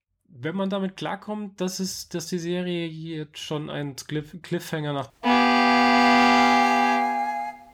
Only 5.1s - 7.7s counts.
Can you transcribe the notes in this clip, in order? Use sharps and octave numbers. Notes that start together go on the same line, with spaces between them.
B3 G4 F5 G#5